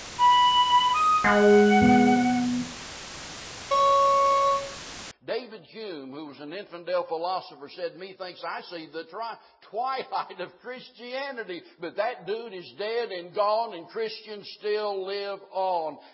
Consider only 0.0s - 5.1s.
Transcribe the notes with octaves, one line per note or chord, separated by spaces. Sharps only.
B5
D#6
G#3 F#5
F3 B3
C#5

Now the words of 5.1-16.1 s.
David Hume, who was an infidel philosopher, said, Methinks I see the tri- twilight of Christianity, but that dude is dead and gone and Christians still live on.